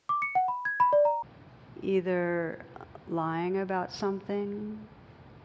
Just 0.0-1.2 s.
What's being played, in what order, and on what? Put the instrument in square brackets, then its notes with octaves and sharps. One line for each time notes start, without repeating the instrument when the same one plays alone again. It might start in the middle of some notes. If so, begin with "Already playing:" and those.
[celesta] D6
C#7
F#5
B5
G#6
B5
D5
A#5